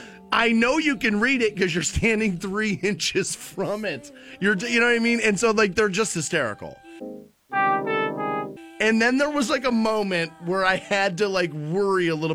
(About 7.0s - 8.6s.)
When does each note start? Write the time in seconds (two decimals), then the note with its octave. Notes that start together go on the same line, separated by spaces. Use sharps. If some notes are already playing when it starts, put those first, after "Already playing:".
Already playing: D#2 D#3 G#3 C4
7.52 C#2 C3 D#3 G3 G4
7.85 A4
8.17 G#4